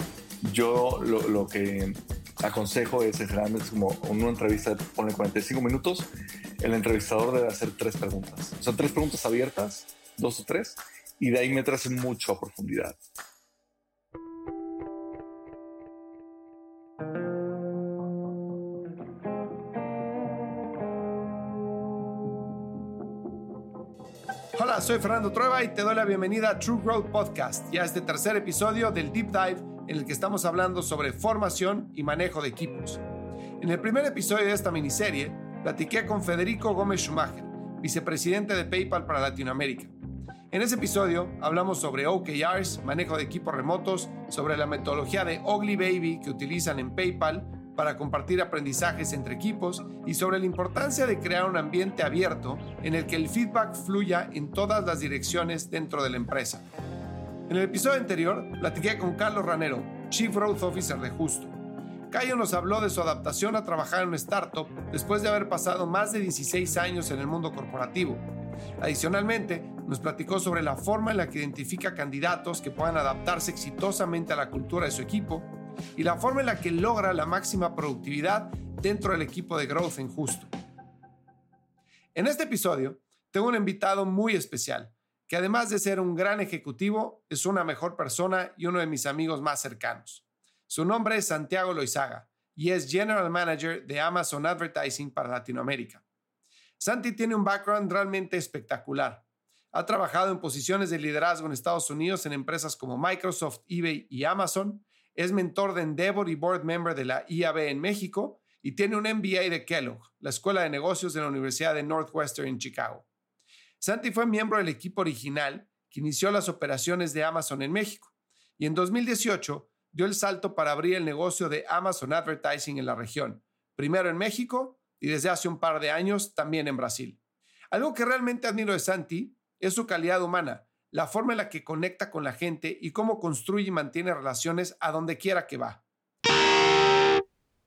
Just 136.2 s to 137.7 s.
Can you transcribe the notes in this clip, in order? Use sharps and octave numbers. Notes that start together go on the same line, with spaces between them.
G4 A#4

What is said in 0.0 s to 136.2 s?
Yo lo, lo que aconsejo es generalmente como una entrevista pone 45 minutos el entrevistador debe hacer tres preguntas. O sea, tres preguntas abiertas, dos o tres, y de ahí meterse mucho a profundidad. Hola, soy Fernando Trueba y te doy la bienvenida a True Growth Podcast y a este tercer episodio del Deep Dive en el que estamos hablando sobre formación y manejo de equipos. En el primer episodio de esta miniserie, platiqué con Federico Gómez Schumacher, vicepresidente de PayPal para Latinoamérica. En ese episodio hablamos sobre OKRs, manejo de equipos remotos, sobre la metodología de Ugly Baby que utilizan en PayPal para compartir aprendizajes entre equipos y sobre la importancia de crear un ambiente abierto en el que el feedback fluya en todas las direcciones dentro de la empresa. En el episodio anterior platiqué con Carlos Ranero, Chief Growth Officer de Justo. Cayo nos habló de su adaptación a trabajar en una startup después de haber pasado más de 16 años en el mundo corporativo. Adicionalmente, nos platicó sobre la forma en la que identifica candidatos que puedan adaptarse exitosamente a la cultura de su equipo y la forma en la que logra la máxima productividad dentro del equipo de Growth en Justo. En este episodio, tengo un invitado muy especial, que además de ser un gran ejecutivo, es una mejor persona y uno de mis amigos más cercanos. Su nombre es Santiago Loizaga y es General Manager de Amazon Advertising para Latinoamérica. Santi tiene un background realmente espectacular. Ha trabajado en posiciones de liderazgo en Estados Unidos en empresas como Microsoft, eBay y Amazon. Es mentor de Endeavor y board member de la IAB en México y tiene un MBA de Kellogg, la Escuela de Negocios de la Universidad de Northwestern en Chicago. Santi fue miembro del equipo original que inició las operaciones de Amazon en México y en 2018 dio el salto para abrir el negocio de Amazon Advertising en la región, primero en México y desde hace un par de años también en Brasil. Algo que realmente admiro de Santi es su calidad humana, la forma en la que conecta con la gente y cómo construye y mantiene relaciones a donde quiera que va.